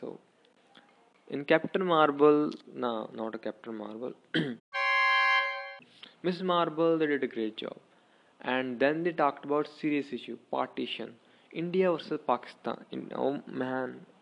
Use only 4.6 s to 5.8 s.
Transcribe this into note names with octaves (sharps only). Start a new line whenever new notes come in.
C#5 G5 C6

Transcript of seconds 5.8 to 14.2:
miss marvel they did a great job. And then they talked about serious issue partition. India versus pakistan. In, oh man